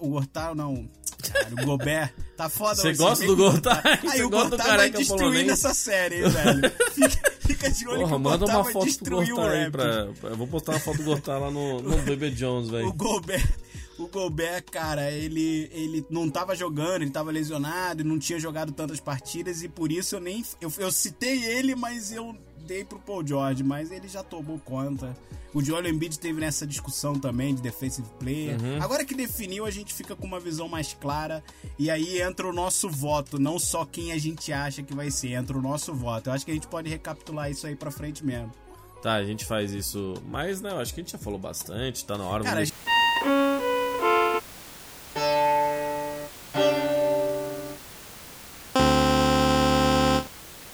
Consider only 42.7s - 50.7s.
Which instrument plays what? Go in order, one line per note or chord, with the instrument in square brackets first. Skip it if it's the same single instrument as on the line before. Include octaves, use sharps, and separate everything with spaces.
[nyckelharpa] A#5
C#4
B4
F4 A4
[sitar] D3 A4
C#3 D4 G4
[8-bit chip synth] D2 C4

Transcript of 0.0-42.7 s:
O Gortar, não. Cara, o Gobert. Tá foda Você gosta do Gortar? Aí o do Gortar vai destruindo essa série, hein, velho. Fica, fica de olho Porra, que o manda uma foto pro destruir o Gortar aí pra, Eu vou postar uma foto do Gortar lá no, no Baby Jones, O velho. Gobert, o Gobert, cara, ele, ele não tava jogando, ele tava lesionado, não tinha jogado tantas partidas e por isso eu nem. Eu, eu citei ele, mas eu dei pro Paul George, mas ele já tomou conta. O Joel Embiid teve nessa discussão também de defensive player. Uhum. Agora que definiu, a gente fica com uma visão mais clara e aí entra o nosso voto, não só quem a gente acha que vai ser, entra o nosso voto. Eu acho que a gente pode recapitular isso aí pra frente mesmo. Tá, a gente faz isso. Mas, né, eu acho que a gente já falou bastante, tá na hora, Cara, vamos